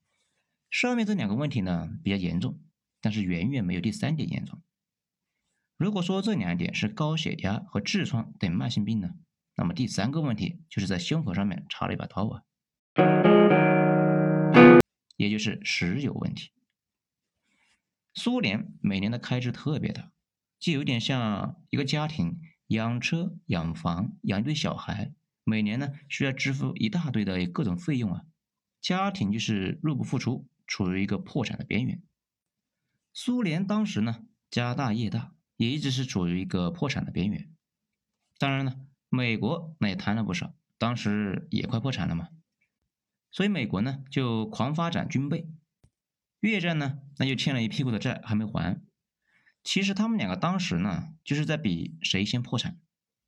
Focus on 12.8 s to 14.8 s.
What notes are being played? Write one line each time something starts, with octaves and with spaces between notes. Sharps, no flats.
D#3 F#3
F3 G#3
D#3 F#3
C#3 F3 B3 F4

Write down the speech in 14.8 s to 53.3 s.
也就是石油问题。苏联每年的开支特别大，就有点像一个家庭养车、养房、养一堆小孩，每年呢需要支付一大堆的各种费用啊。家庭就是入不敷出，处于一个破产的边缘。苏联当时呢，家大业大，也一直是处于一个破产的边缘。当然了，美国那也贪了不少，当时也快破产了嘛。所以美国呢就狂发展军备，越战呢那就欠了一屁股的债还没还。其实他们两个当时呢就是在比谁先破产。